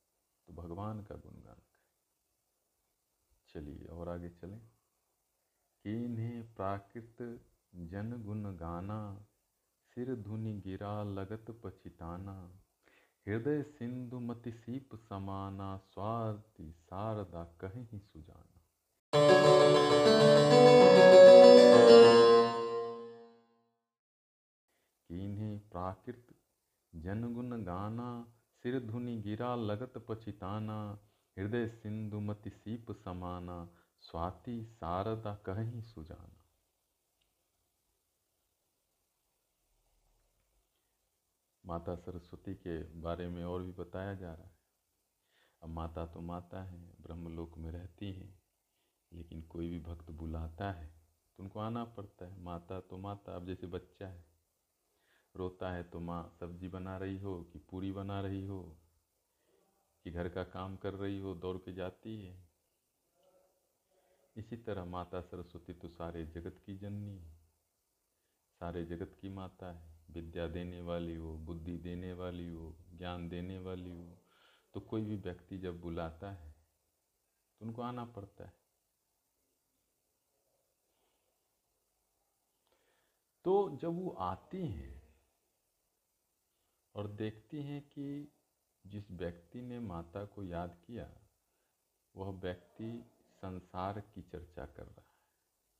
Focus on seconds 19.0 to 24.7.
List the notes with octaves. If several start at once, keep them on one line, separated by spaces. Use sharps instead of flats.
D3
F#3
D3
D3
D3
D3
A3
D3
D3
B3
B3
F#2
F#3
F#3
B3
B3
D4
A#2
A#3
A#2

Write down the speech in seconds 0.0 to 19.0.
तो भगवान का गुणगान करें। चलिए और आगे चलें। किन्हें प्राकृत जन गुण गाना सिर धुनि गिरा, लगत पछिताना। हृदय सिंधु मति सीप समाना स्वाति शारदा कहीं सुजाना।